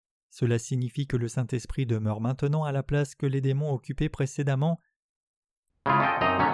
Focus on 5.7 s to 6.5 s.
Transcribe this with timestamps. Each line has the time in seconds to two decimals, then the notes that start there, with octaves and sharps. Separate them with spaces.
5.86 C#3 G#3 E4 F4
6.00 C#4 F4 A4 D#5 G5
6.21 F#2 C4 D#4 D#5 A#5
6.39 D3 F#3 A3 C#4